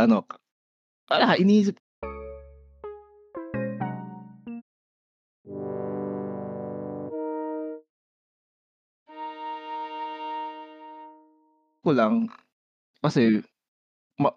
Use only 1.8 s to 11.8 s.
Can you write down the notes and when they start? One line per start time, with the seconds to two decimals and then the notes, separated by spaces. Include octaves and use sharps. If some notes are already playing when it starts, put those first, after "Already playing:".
2.02 C#2 A4 C#5 D#6 C#7 D7
2.84 G#4
3.35 E4 C5
3.54 B2 G#3 C#4 C5 A#6 D#7
3.80 C3 F#3 G#3 D4 F#5 A#5
4.47 A#3 E7
5.48 G2 B2 D3 G3
7.10 D#4 A#4
9.10 D#4 A#4